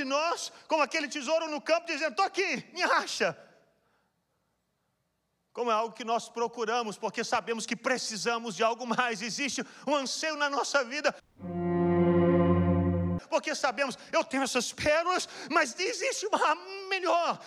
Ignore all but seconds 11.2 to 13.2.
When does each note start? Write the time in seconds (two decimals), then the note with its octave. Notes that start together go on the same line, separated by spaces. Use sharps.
11.39 F#2 F3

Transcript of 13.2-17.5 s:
porque sabemos, eu tenho essas pérolas, mas existe uma melhor,